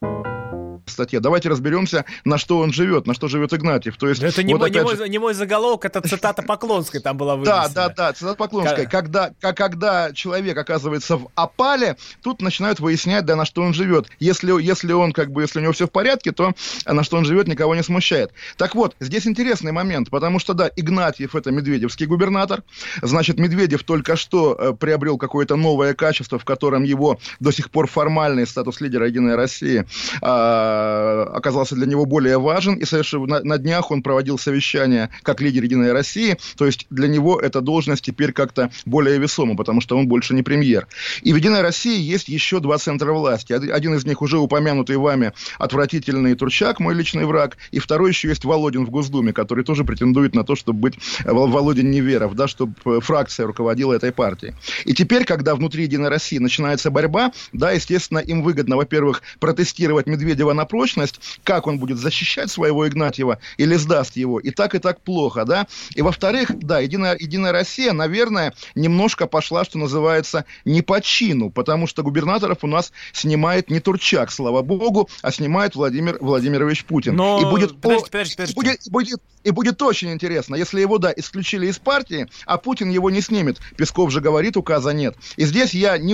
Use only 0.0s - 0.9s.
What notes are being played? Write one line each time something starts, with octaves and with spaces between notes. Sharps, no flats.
D#2 A2 G#3 B4 D5 C6
C2 G2 A#2 B4 G5 F6
F2 F3